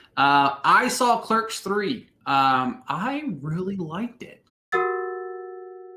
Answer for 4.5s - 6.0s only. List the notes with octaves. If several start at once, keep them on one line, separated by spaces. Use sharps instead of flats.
F#4 G4 A#4 F#5 E6 A6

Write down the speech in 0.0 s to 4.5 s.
uh, I saw Clerks 3. Um, I really liked it.